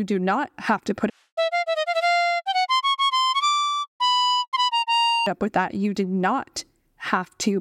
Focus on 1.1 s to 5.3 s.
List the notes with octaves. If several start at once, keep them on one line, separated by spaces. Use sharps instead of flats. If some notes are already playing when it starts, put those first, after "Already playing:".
E5
F5
E5
D#5
F5
E5
F5
G5
F#5
C6
C#6
C#6
C6
C#6
D6
B5
C6
B5
A#5
A#5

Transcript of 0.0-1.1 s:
do not have to put